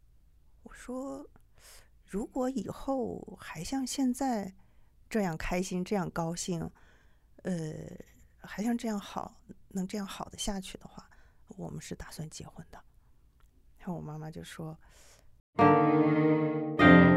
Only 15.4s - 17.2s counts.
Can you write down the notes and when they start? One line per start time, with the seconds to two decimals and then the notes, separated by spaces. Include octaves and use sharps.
15.59 D3 D#3 A#3
16.79 F2 C3 D4 D#5 F5 G5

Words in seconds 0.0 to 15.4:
我说：“如果以后还像现在这样开心、这样高兴，呃，还像这样好，能这样好的下去的话，我们是打算结婚的。”然后我妈妈就说